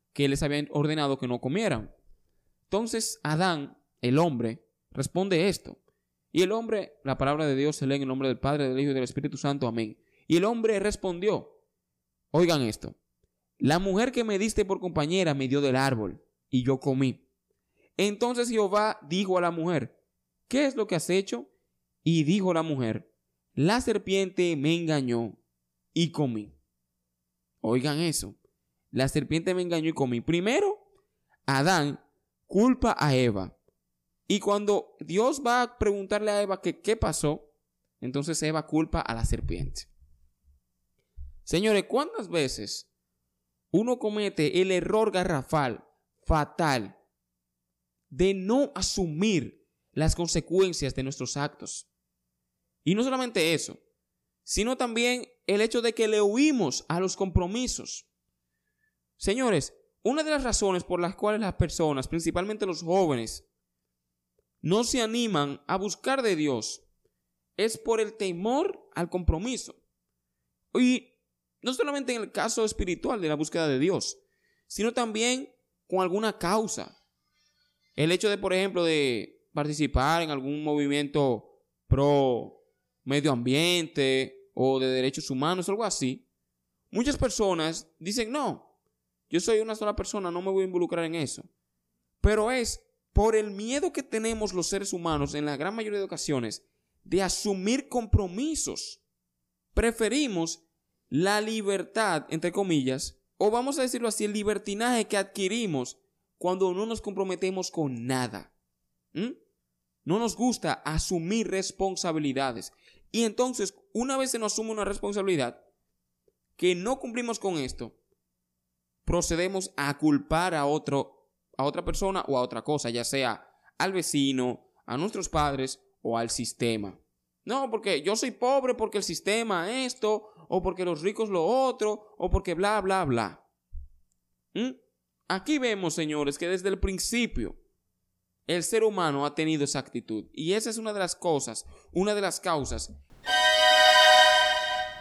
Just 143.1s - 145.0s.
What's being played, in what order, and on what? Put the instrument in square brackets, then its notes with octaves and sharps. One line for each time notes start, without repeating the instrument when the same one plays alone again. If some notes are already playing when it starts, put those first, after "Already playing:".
[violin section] D#5 F#5 B5 G6 A#6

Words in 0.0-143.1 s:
que les habían ordenado que no comieran. Entonces Adán, el hombre, responde esto. Y el hombre, la palabra de Dios se lee en el nombre del Padre, del Hijo y del Espíritu Santo. Amén. Y el hombre respondió, oigan esto, la mujer que me diste por compañera me dio del árbol y yo comí. Entonces Jehová dijo a la mujer, ¿qué es lo que has hecho? Y dijo la mujer, la serpiente me engañó y comí. Oigan eso. La serpiente me engañó y comí. Primero, Adán culpa a Eva. Y cuando Dios va a preguntarle a Eva qué pasó, entonces Eva culpa a la serpiente. Señores, ¿cuántas veces uno comete el error garrafal, fatal, de no asumir las consecuencias de nuestros actos? Y no solamente eso, sino también el hecho de que le huimos a los compromisos. Señores, una de las razones por las cuales las personas, principalmente los jóvenes, no se animan a buscar de Dios es por el temor al compromiso. Y no solamente en el caso espiritual de la búsqueda de Dios, sino también con alguna causa. El hecho de, por ejemplo, de participar en algún movimiento pro medio ambiente o de derechos humanos, algo así, muchas personas dicen, no, yo soy una sola persona, no me voy a involucrar en eso. Pero es por el miedo que tenemos los seres humanos en la gran mayoría de ocasiones de asumir compromisos. Preferimos la libertad, entre comillas, o vamos a decirlo así, el libertinaje que adquirimos cuando no nos comprometemos con nada. No nos gusta asumir responsabilidades. Y entonces, una vez se nos asume una responsabilidad, que no cumplimos con esto, procedemos a culpar a otro, a otra persona o a otra cosa, ya sea al vecino, a nuestros padres o al sistema. No, porque yo soy pobre porque el sistema esto, o porque los ricos lo otro, o porque bla, bla, bla. ¿Mm? Aquí vemos, señores, que desde el principio el ser humano ha tenido esa actitud. Y esa es una de las cosas, una de las causas